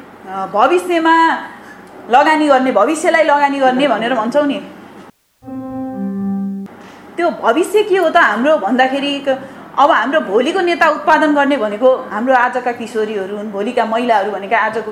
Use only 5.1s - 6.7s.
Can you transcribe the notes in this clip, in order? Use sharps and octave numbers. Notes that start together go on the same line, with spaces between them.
C4
G3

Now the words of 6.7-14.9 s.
त्यो भविष्य के हो त? हाम्रो भन्दाखेरि अब हाम्रो भोलिको नेता उत्पादन गर्ने भनेको हाम्रो आजका किशोरीहरू हुन् भोलिका महिलाहरू भनेका आजको